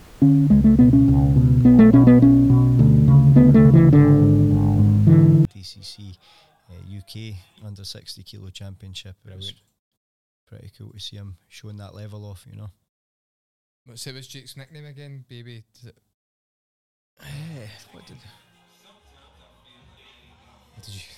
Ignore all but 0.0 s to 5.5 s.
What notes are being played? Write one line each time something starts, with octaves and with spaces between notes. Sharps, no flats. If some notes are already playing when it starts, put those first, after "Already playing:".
D3 C#4
C#2 G#3
A3
B2 B3
C#4
C#2
B2
B1 B3
A3
B2 C#4
B3
B1 C#4
B2
D2
C#3
D2 B3
A3
C#3
E3
G#1 D3
G#2
G#1
G#2
D3 E3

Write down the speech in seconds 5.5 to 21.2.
ADCC uh, UK under sixty kilo championship. It was pretty cool to see him showing that level off. You know. What, so what's Jake's nickname again, baby? It- what did? Did you